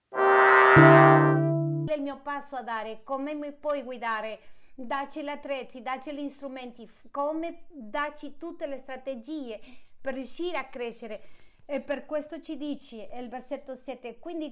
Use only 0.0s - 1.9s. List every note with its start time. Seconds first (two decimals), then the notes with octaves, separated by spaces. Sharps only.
0.15 D#2 C3 G4
0.76 D3 E4